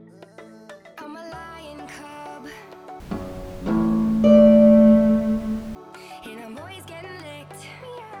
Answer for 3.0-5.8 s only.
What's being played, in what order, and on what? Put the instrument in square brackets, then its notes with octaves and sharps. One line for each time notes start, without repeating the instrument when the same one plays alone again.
[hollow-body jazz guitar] F#2
F#2 A2 E3
[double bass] A3 [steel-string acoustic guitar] D5